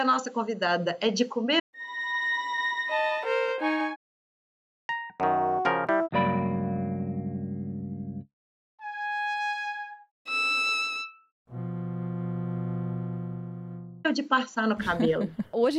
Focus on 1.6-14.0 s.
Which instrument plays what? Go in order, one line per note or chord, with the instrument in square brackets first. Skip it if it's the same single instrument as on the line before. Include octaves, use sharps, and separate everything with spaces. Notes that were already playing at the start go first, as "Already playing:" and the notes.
[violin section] B5 A#6
[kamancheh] D#5 A5
A#4 C5
[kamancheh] D#4 C#6 [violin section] G#5
[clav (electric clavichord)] A#5
[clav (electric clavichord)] F#2 D#3 [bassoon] F#4
[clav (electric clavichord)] C#3 F3 A#4
[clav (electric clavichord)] G3 [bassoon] E4
[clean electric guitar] C#2 G2 F#3 A#3 D5 B5
[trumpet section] G#5
[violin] E6
[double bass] B2 F3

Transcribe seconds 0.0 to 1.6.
nossa convidada, é de comer